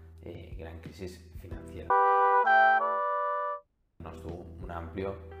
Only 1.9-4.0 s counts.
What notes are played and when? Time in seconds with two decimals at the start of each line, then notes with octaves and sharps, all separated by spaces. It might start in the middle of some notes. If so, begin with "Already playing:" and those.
Already playing: G4 B4
2.44 A3 E4 G4 E5 G5
2.80 B4 D5